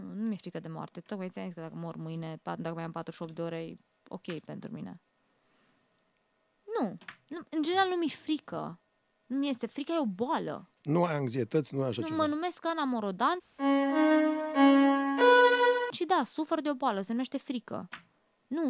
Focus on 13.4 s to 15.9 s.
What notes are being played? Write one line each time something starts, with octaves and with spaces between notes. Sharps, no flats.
C#4
D#4
C#4
B4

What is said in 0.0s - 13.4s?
nu mi-e frică de moarte. Tocmai ți-am zis că dacă mor mâine, pa- dacă mai am 48 de ore, e ok pentru mine. Nu. nu în general nu mi-e frică. Nu mi este frică, e o boală. Nu ai anxietăți, nu ai așa Nu, ceva. mă numesc Ana Morodan